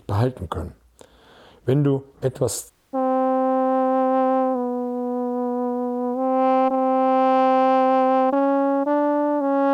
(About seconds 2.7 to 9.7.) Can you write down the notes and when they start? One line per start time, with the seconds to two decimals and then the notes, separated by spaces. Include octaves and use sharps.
2.95 C4
4.55 B3
6.17 C4
6.71 C4
8.33 C#4
8.87 D4
9.41 C#4